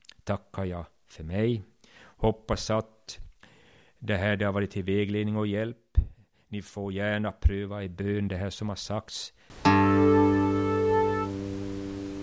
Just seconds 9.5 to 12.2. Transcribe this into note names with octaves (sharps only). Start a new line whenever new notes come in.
G2 A4